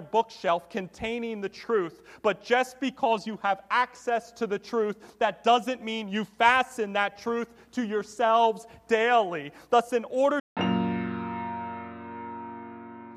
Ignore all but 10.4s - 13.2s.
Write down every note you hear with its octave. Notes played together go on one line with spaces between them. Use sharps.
F#2 A#2 F7